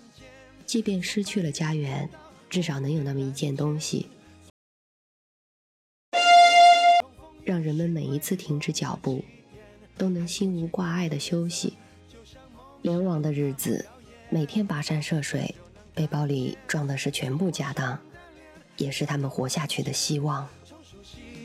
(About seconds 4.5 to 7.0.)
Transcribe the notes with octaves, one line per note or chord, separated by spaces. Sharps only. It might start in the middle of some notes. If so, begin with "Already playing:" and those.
F5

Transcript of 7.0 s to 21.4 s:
让人们每一次停止脚步，都能心无挂碍的休息。流亡的日子，每天跋山涉水，背包里装的是全部家当，也是他们活下去的希望。